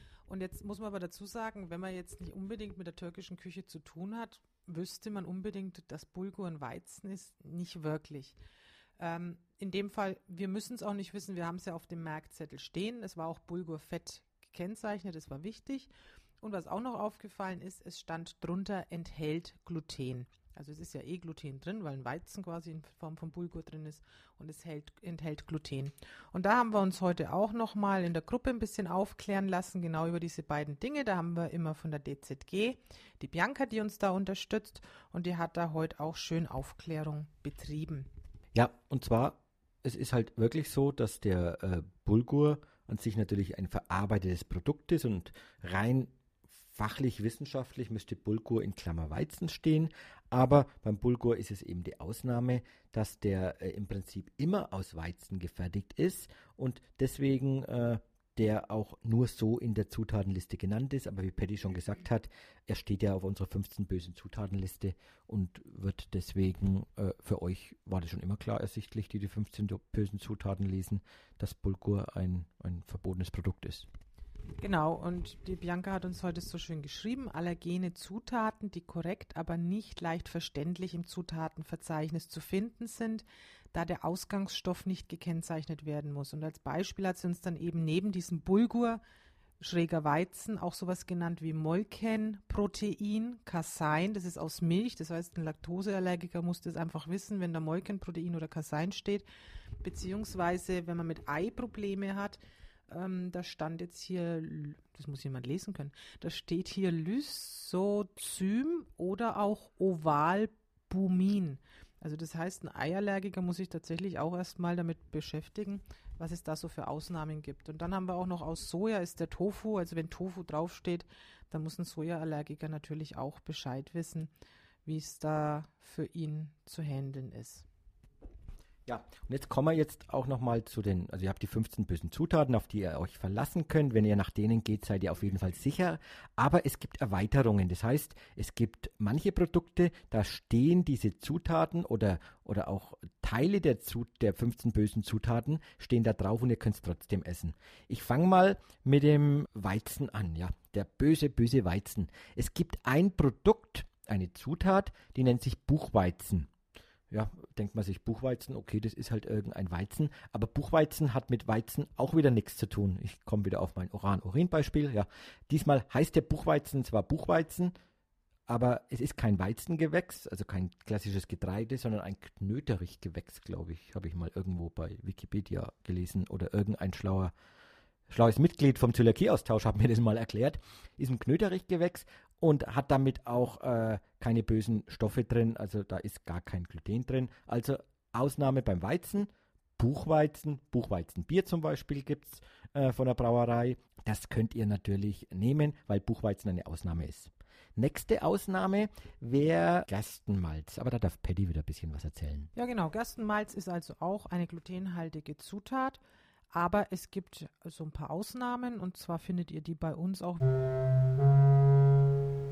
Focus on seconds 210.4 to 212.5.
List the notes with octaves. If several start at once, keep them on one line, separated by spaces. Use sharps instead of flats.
C3
C#3